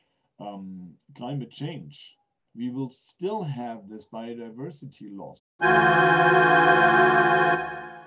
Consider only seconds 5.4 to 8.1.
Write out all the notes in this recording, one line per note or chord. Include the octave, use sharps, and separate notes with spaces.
D2 E3 F4 F#4 G#5 G6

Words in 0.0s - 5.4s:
um, climate change, we will still have this biodiversity loss